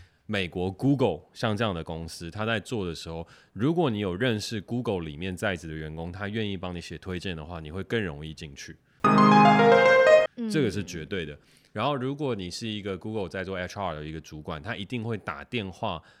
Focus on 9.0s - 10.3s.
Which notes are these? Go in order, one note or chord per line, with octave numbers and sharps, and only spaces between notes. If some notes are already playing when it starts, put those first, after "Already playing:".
C3 D#3 G#3 D#6
C6
G#5
F5
A#4
C5
C5
D#5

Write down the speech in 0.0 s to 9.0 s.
美国 Google 像这样的公司，他在做的时候，如果你有认识 Google 里面在职的员工，他愿意帮你写推荐的话，你会更容易进去，